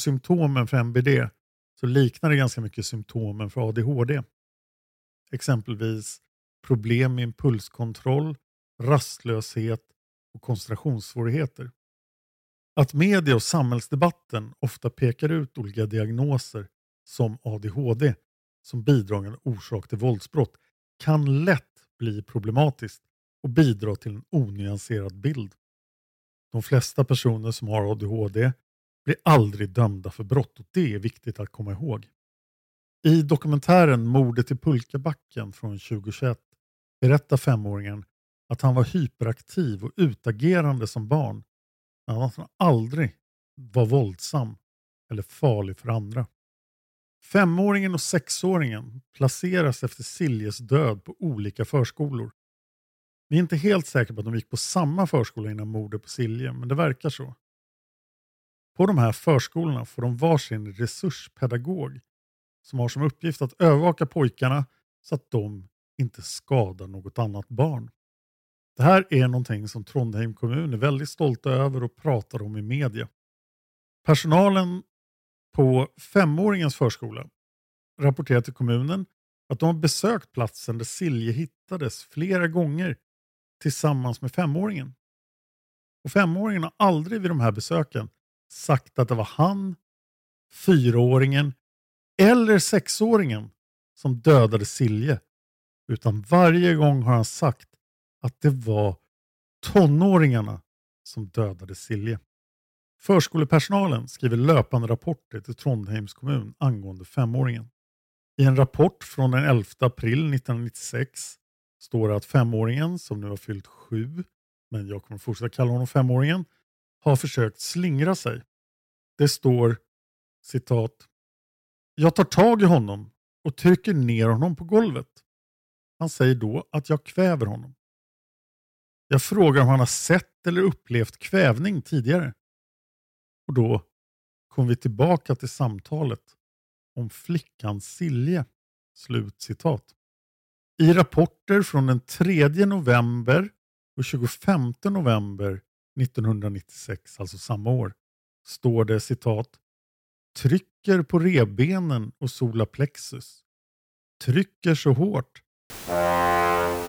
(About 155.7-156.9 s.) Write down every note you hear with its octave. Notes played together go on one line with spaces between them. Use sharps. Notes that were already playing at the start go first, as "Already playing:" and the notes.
F2